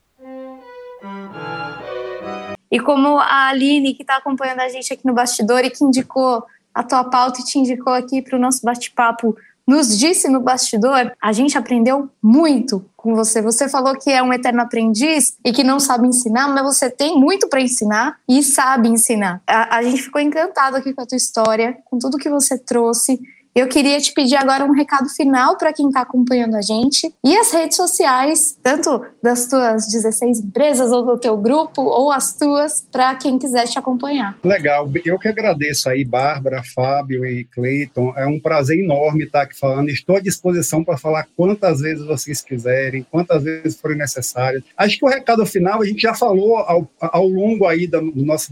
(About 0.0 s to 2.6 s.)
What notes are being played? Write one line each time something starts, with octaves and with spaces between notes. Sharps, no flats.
C4
B4
G3 B5
B1 D3 E3 D5 G#5 F6
F#4 B4 C5 D5 D#5
G2 E4 G4 D#5 F#5 D#6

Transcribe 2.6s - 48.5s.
E como a Aline, que está acompanhando a gente aqui no bastidor e que indicou a tua pauta e te indicou aqui para o nosso bate-papo nos disse no bastidor, a gente aprendeu muito com você. Você falou que é um eterno aprendiz e que não sabe ensinar, mas você tem muito para ensinar e sabe ensinar. A, a gente ficou encantado aqui com a tua história, com tudo que você trouxe. Eu queria te pedir agora um recado final para quem está acompanhando a gente e as redes sociais, tanto das tuas 16 empresas ou do teu grupo, ou as tuas, para quem quiser te acompanhar. Legal, eu que agradeço aí, Bárbara, Fábio e Cleiton. É um prazer enorme estar aqui falando. Estou à disposição para falar quantas vezes vocês quiserem, quantas vezes forem necessárias. Acho que o recado final a gente já falou ao, ao longo aí do, nosso